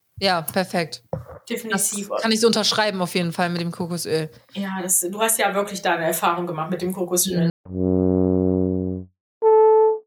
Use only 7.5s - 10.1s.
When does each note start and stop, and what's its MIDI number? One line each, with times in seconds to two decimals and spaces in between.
7.68 8.99 42
9.43 9.94 69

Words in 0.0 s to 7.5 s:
Ja, perfekt. Definitiv. Das kann ich so unterschreiben auf jeden Fall mit dem Kokosöl. Ja, das, du hast ja wirklich da eine Erfahrung gemacht mit dem Kokosöl, mhm.